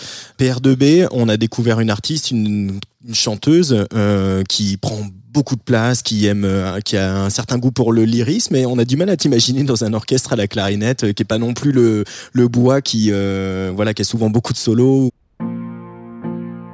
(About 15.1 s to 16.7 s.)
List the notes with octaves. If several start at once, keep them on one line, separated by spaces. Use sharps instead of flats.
A#2 F3
A#2 F3